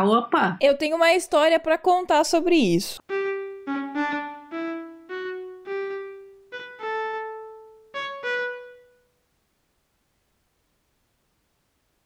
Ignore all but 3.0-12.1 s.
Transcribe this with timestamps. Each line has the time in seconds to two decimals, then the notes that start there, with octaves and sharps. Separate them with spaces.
3.10 G4
3.67 C#4
3.96 D4
4.52 E4
5.10 F#4
5.67 G4
6.52 B4
6.81 A4
7.95 C#5
8.24 B4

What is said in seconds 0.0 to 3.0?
opa, Eu tenho uma história pra contar sobre isso.